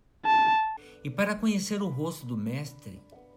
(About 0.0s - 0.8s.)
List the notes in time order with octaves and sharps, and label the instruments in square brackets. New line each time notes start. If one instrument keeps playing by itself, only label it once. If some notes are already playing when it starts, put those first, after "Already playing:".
[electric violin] A5